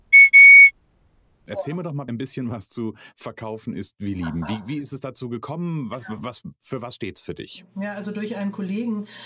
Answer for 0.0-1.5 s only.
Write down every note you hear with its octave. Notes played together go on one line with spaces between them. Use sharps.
C#7
C#7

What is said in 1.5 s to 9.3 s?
Erzähl ja. mir doch mal ein bisschen was zu Verkaufen ist wie lieben. Wie, wie ist es dazu gekommen? Was, was, für was steht's für dich? Ja, also durch einen Kollegen,